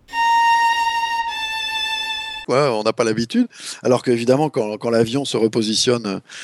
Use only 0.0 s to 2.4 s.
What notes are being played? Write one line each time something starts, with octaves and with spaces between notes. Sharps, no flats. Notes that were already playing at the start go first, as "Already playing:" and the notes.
A#5
A5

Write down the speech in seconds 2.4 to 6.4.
On n'a pas l'habitude. Alors qu'évidemment, quand, quand l'avion se repositionne